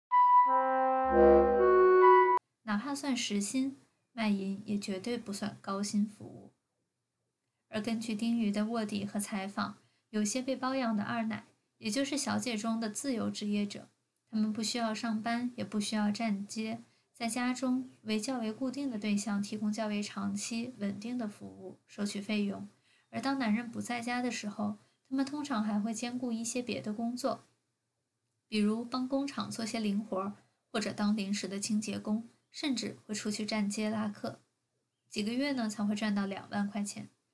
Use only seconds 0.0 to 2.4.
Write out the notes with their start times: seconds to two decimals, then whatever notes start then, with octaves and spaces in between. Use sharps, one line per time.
0.12 B5
0.48 C4
1.07 C#2
1.56 F#4
2.02 B5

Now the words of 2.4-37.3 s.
哪怕算时薪，卖淫也绝对不算高薪服务。而根据丁瑜的卧底和采访，有些被包养的二奶。也就是小姐中的自由职业者，他们不需要上班，也不需要站街，在家中为较为固定的对象提供较为长期稳定的服务，收取费用。而当男人不在家的时候，他们通常还会兼顾一些别的工作，比如帮工厂做些零活，或者当临时的清洁工，甚至会出去站街拉客。几个月呢，才会赚到两万块钱。